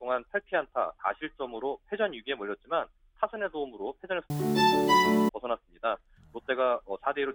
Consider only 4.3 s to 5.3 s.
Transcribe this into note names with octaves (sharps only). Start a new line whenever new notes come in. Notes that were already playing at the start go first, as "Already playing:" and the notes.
Already playing: D3
A3 F#4
F#3 A5
D4 A4
F#3 B5
A3 D4